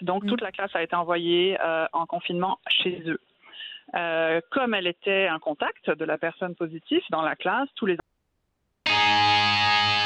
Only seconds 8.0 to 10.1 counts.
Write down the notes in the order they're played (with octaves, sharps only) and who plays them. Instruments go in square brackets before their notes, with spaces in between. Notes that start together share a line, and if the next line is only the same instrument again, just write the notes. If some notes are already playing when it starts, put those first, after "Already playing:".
[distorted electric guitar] D#4 G#4